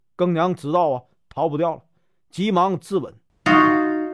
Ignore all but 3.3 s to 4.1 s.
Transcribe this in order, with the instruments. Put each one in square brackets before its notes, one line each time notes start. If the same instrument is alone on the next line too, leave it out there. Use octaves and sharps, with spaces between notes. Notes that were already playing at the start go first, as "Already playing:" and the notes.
[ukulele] D#4 [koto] F4 F#4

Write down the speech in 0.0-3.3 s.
更娘知道啊，逃不掉了，急忙自刎，